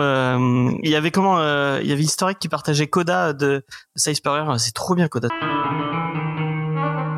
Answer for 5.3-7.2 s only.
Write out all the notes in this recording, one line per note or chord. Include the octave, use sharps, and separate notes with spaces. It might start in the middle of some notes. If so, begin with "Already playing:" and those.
Already playing: E4
D#3
D3
C#3
D#3
D3
E3
D#3
D#3
C#4
D4
C4